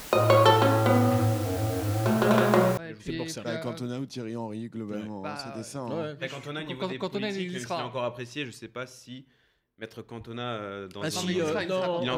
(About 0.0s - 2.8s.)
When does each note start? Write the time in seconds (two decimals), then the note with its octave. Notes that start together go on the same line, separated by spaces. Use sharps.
0.13 A2 D#5
0.30 C#5
0.46 A4
0.62 C#4
0.86 B3
1.10 A2
1.17 G#2
1.21 A2
1.34 G#2
1.45 F#2
1.57 A2
1.69 F#2
1.81 G#2
1.93 A2
2.05 B2 A3
2.22 G#3
2.31 A3
2.38 G#3
2.54 F#3